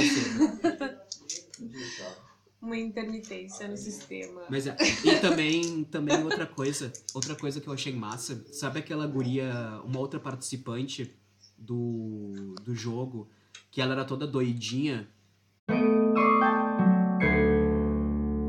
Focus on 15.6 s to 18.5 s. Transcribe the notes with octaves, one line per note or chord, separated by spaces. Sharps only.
A3 B3 D#5 D7
D5 C6 C#6 D#6 E6
G5 A5
F#3
D2 A3 B4 G#6 C7 C#7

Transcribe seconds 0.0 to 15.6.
cena. Uma intermitência no sistema. Mas é, e também, também outra coisa, outra coisa que eu achei massa, sabe aquela guria, uma outra participante do, do jogo, que ela era toda doidinha,